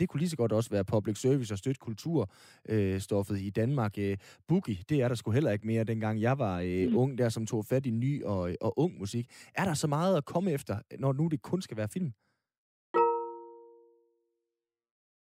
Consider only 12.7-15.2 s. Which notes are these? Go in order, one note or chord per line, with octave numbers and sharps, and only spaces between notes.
F4 A#4 A#5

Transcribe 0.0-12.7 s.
Det kunne lige så godt også være public service og støtte kulturstoffet øh, i Danmark. Boogie, det er der sgu heller ikke mere, dengang jeg var mm. ung, der som tog fat i ny og, og ung musik. Er der så meget at komme efter, når nu det kun skal være film?